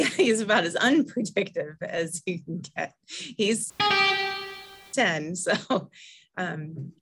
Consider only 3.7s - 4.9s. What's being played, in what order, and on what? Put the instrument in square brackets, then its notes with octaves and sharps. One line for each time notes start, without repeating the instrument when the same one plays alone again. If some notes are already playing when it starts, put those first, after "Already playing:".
[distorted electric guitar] G#4
G4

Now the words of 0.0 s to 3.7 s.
he's about as unpredictable as you can get. He's